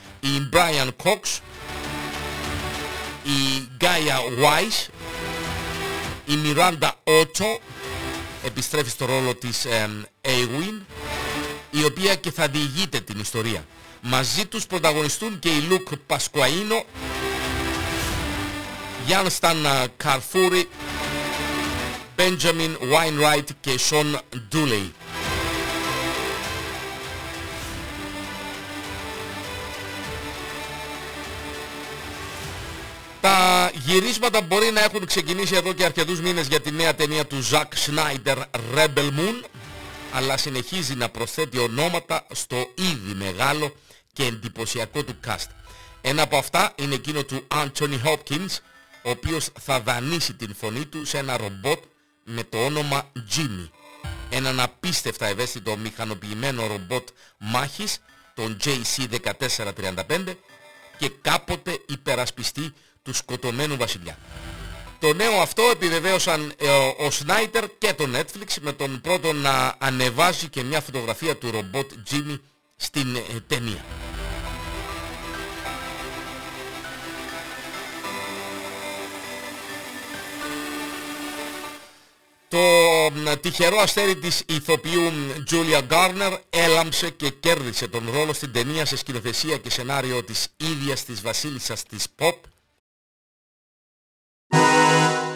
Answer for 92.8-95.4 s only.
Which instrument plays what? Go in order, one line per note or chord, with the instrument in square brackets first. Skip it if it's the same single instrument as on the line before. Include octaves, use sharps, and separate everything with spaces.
[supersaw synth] D#3 B4 [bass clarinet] C4 [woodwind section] F#4 G#4 A#5